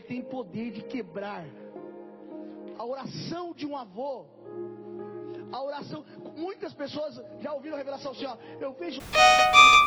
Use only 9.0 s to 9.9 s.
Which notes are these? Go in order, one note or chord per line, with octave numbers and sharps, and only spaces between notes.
D#5 F#5
D6 D#6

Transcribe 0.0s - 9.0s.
tem poder de quebrar a oração de um avô, a oração, muitas pessoas já ouviram a revelação assim, ó, eu vejo